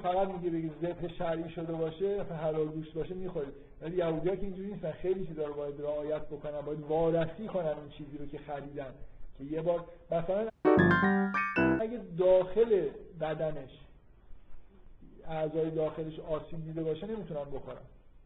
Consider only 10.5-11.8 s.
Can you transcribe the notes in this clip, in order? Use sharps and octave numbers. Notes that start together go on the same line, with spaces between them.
D#4 F#4 G4 A4 D5
G1 F3 G#6 A6
C6 F6 G6 A6
G3 F#5 A#6
D6 G6 A6 A#6 C#7 D#7
C2 E4 B4 F#6 E7